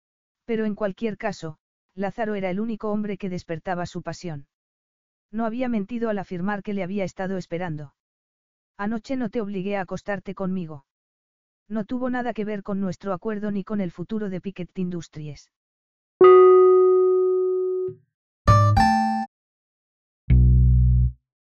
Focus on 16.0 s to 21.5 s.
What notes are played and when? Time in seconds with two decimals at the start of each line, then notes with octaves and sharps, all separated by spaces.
16.21 F#4 D#6
18.48 G#2 D5
18.77 A3 G5 A5
20.30 B1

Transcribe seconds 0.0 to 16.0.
Pero en cualquier caso, Lázaro era el único hombre que despertaba su pasión. No había mentido al afirmar que le había estado esperando. Anoche no te obligué a acostarte conmigo. No tuvo nada que ver con nuestro acuerdo ni con el futuro de Piquet Industries.